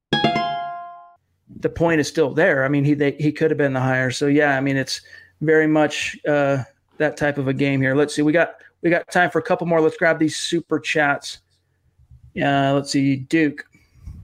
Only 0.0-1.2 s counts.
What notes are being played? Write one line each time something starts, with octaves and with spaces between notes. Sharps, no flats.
G#5
F5
C6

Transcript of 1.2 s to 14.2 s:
the point is still there. I mean, he they, he could have been the hire. So yeah, I mean, it's very much uh, that type of a game here. Let's see, we got we got time for a couple more. Let's grab these super chats. Uh, let's see, Duke